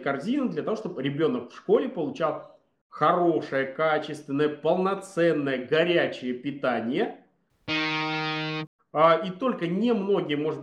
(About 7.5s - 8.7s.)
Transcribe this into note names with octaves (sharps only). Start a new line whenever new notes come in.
D#3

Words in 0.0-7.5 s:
корзины для того, чтобы ребенок в школе получал хорошее, качественное, полноценное, горячее питание.